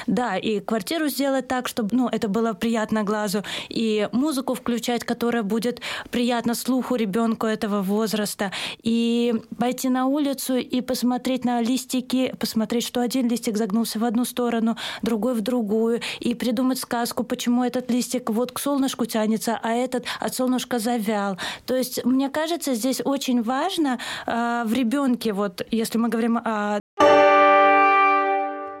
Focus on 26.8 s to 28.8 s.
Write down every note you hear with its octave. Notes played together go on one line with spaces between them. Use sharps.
D4 G4 A4 D5